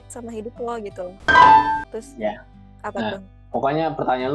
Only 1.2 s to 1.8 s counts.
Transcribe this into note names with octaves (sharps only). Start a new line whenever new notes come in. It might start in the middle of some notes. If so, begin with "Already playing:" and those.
G6
B5
A5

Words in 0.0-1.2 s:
sama hidup lo gitu loh